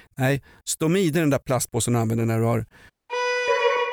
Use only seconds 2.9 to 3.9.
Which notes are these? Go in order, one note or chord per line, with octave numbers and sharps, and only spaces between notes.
B4
A#4 C#5